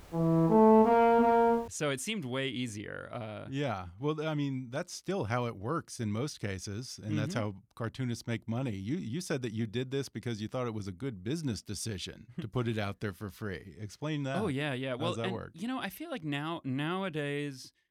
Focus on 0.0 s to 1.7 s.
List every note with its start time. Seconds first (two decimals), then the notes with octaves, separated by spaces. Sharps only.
0.13 E3
0.49 A3
0.85 A#3
1.20 A#3